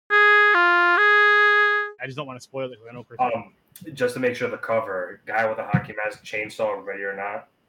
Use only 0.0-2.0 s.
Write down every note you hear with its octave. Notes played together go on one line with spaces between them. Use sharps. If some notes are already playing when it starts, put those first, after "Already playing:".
G#4
F4
G#4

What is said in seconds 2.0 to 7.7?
I just don't want to spoil it because I know Chris. Um, just to make sure the cover, guy with a hockey mask, chainsaw, ready or not,